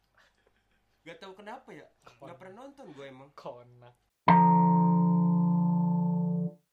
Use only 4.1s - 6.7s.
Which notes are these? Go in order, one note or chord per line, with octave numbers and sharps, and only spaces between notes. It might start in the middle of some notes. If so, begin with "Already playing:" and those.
D3 F3 A#5